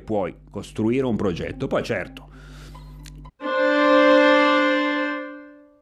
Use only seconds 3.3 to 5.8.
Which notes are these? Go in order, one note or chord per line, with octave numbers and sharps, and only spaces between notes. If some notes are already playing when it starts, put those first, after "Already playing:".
D4 C5